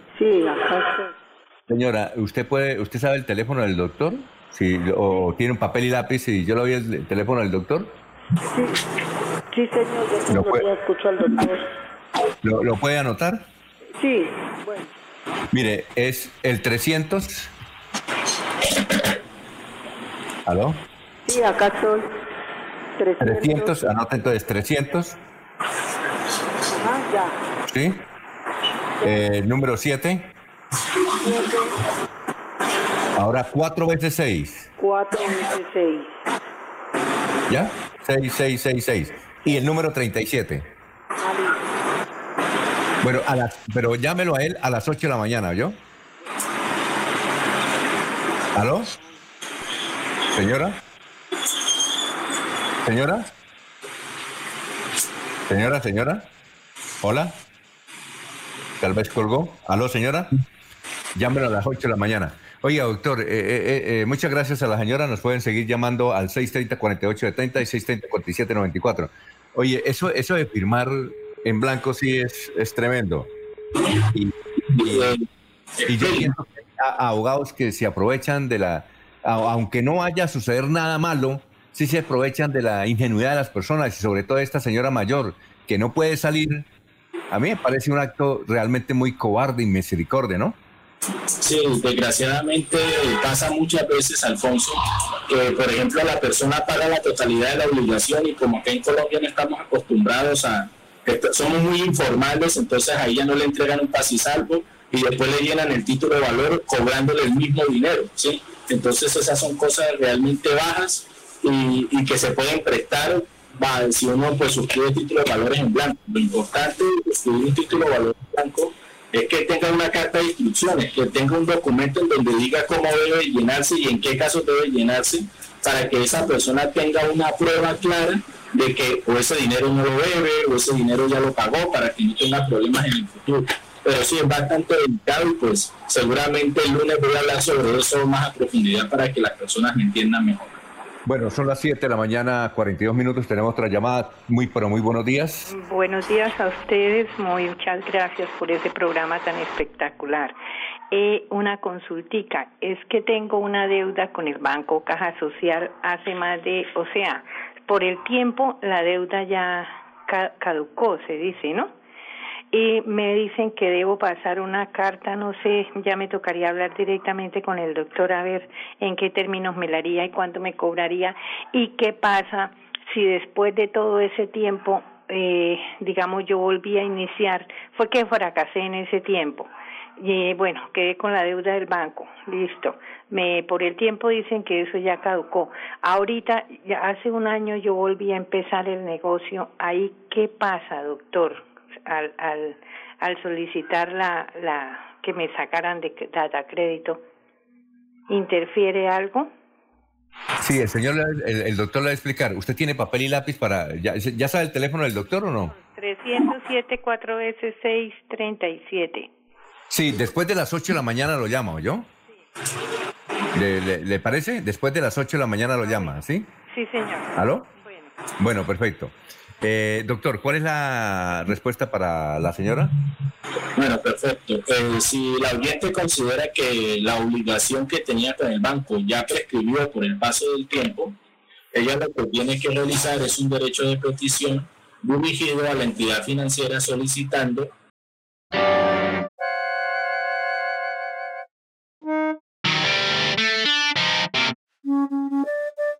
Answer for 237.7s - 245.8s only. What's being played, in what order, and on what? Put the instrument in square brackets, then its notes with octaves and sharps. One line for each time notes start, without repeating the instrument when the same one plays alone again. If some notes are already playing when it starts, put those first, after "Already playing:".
[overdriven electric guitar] F#2 G3 [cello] D5 F5
[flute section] C5 C#5 F5 F#5
[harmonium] D#4
[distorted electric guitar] D#3 F#3
D2 G3
A3
D4
F3 D#4
C3 A#3
[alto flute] C#4
C#4
C#4
D5
D5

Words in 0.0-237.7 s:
Sí, acá estoy. Señora, ¿usted puede, usted sabe el teléfono del doctor? Si, o tiene un papel y lápiz y yo le doy el teléfono del doctor, Sí, señor, yo Lo que escuchar al doctor. ¿lo, lo puede anotar? Sí, bueno. Mire, es el 300. ¿Aló? Sí, acá estoy. 300. 300, anota entonces 300, Ah, ya. ¿sí? Eh, número 7, ahora 4 veces 6, 4 veces 6. ¿ya? 6, 6, 6, 6. Y el número 37. Bueno, a las, pero llámelo a él a las 8 de la mañana, ¿yo? ¿Aló? ¿Señora? ¿Señora? ¿Señora, señora? ¿Hola? Tal vez colgó. ¿Aló, señora? Llámelo a las 8 de la mañana. Oiga, doctor, eh, eh, eh, muchas gracias a la señora. Nos pueden seguir llamando al 630-4870 y 630-4794. Oye, eso, eso de firmar en blanco sí es, es tremendo. Y, y- yo pienso que hay abogados que se aprovechan de la aunque no vaya a suceder nada malo, sí se aprovechan de la ingenuidad de las personas y sobre todo esta señora mayor que no puede salir. A mí me parece un acto realmente muy cobarde y misericordia, ¿no? Sí, desgraciadamente pasa muchas veces, Alfonso, que por ejemplo la persona paga la totalidad de la obligación y como que en Colombia no estamos acostumbrados a, somos muy informales, entonces a ella no le entregan un salvo y después le llenan el título de valor cobrándole el mismo dinero, ¿sí? Entonces esas son cosas realmente bajas y, que se pueden prestar si uno pues suscribe título de valores en blanco. Lo importante de suscribir un título de valores en blanco es que tenga una carta de instrucciones, que tenga un documento en donde diga cómo debe llenarse y en qué caso debe llenarse para que esa persona tenga una prueba clara de que o ese dinero no lo debe o ese dinero ya lo pagó para que no tenga problemas en el futuro. Pero sí es bastante delicado y pues seguramente el lunes voy a hablar sobre eso más a profundidad para que las personas me entiendan mejor. Bueno, son las 7 de la mañana, 42 minutos, tenemos otra llamada. Muy, pero muy buenos días. Buenos días a ustedes, muchas gracias por ese programa tan espectacular. Eh, una consultica, es que tengo una deuda con el Banco Caja Social hace más de, o sea, por el tiempo la deuda ya caducó, se dice, ¿no? Y me dicen que debo pasar una carta, no sé, ya me tocaría hablar directamente con el doctor a ver en qué términos me la haría y cuánto me cobraría y qué pasa si después de todo ese tiempo, eh, digamos, yo volví a iniciar, fue que fracasé en ese tiempo. Y bueno, quedé con la deuda del banco, listo. Me, por el tiempo dicen que eso ya caducó. Ahorita, ya hace un año yo volví a empezar el negocio. Ahí, ¿qué pasa, doctor? Al, al, al solicitar la, la que me sacaran de data crédito, ¿interfiere algo? Sí, el señor, el, doctor le va a explicar. ¿Usted tiene papel y lápiz para... ¿Ya, ya sabe el teléfono del doctor o no? 307 4 s 637. Sí, después de las 8 de la mañana lo llama, ¿yo? ¿Le, le, le parece? Después de las 8 de la mañana lo llama, ¿sí? Sí, señor. ¿Aló? Bueno, bueno perfecto. Eh, doctor, ¿cuál es la respuesta para la señora? Bueno, perfecto. Eh, si la oyente considera que la obligación que tenía con el banco ya prescribió por el paso del tiempo, ella lo que tiene que realizar es un derecho de petición dirigido a la entidad financiera solicitando